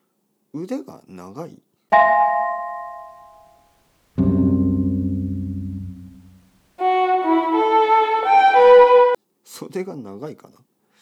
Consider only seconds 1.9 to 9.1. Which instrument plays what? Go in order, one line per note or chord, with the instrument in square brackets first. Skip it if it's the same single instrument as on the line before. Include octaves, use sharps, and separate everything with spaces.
[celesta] E5 F5 G#5 C6 A#6
[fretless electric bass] C2 F#2 C3
[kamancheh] F#4
E4
A4
G5
B4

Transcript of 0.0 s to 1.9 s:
腕が長い